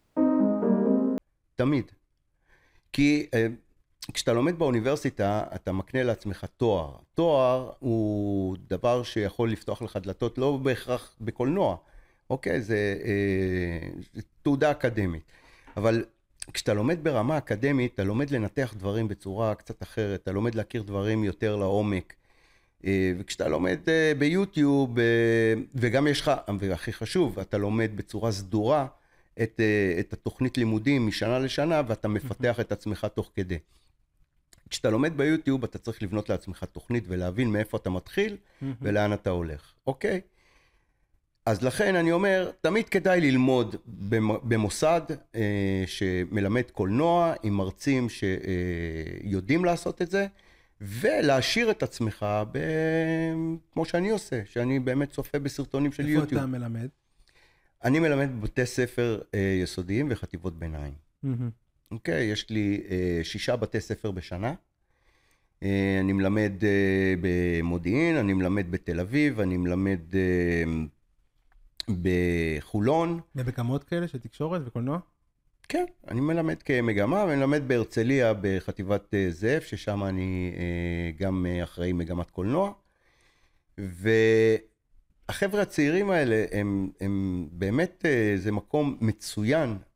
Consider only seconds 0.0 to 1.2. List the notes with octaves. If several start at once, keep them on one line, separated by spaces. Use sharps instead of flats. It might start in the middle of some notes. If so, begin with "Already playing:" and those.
C4 D#4
G#3
G3 A#3
G#3 C4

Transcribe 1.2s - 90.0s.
תמיד. כי אה, כשאתה לומד באוניברסיטה, אתה מקנה לעצמך תואר. תואר הוא דבר שיכול לפתוח לך דלתות, לא בהכרח בקולנוע, אוקיי? זה, אה, זה תעודה אקדמית. אבל כשאתה לומד ברמה אקדמית, אתה לומד לנתח דברים בצורה קצת אחרת, אתה לומד להכיר דברים יותר לעומק. אה, וכשאתה לומד אה, ביוטיוב, אה, וגם יש לך, והכי חשוב, אתה לומד בצורה סדורה את, את התוכנית לימודים משנה לשנה, ואתה מפתח את עצמך תוך כדי. כשאתה לומד ביוטיוב, אתה צריך לבנות לעצמך תוכנית ולהבין מאיפה אתה מתחיל ולאן אתה הולך, אוקיי? אז לכן אני אומר, תמיד כדאי ללמוד במ- במוסד אה, שמלמד קולנוע, עם מרצים שיודעים לעשות את זה, ולהעשיר את עצמך, ב... כמו שאני עושה, שאני באמת צופה בסרטונים של איפה יוטיוב. אתה מלמד? אני מלמד בבתי ספר אה, יסודיים וחטיבות ביניים. מהמם. אוקיי, יש לי אה, שישה בתי ספר בשנה. אה, אני מלמד אה, במודיעין, אני מלמד בתל אביב, אני מלמד אה, בחולון. במגמות כאלה של תקשורת וקולנוע? כן, אני מלמד כמגמה, ואני מלמד בהרצליה בחטיבת אה, זאב, ששם אני אה, גם אה, אחראי מגמת קולנוע. והחבר'ה הצעירים האלה, הם, הם באמת, זה מקום מצוין